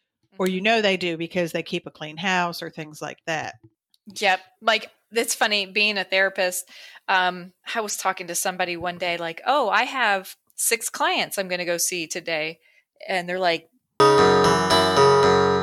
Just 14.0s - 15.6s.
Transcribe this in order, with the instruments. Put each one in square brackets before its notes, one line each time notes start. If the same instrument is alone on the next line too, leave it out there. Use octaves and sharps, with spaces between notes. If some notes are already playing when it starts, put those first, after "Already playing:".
Already playing: [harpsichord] C#3 D#4
F#2
E3
F#2 E4
C#3
F#2